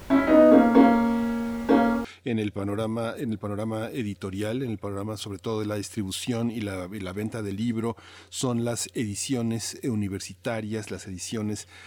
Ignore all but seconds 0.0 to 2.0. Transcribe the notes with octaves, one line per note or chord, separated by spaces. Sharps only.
C#4 E4
B3 D#4
A#3 C#4
A#3 C#4
A#3 C#4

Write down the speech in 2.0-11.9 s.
en el panorama, en el panorama editorial, en el panorama sobre todo de la distribución y la, venta del libro, son las ediciones universitarias, las ediciones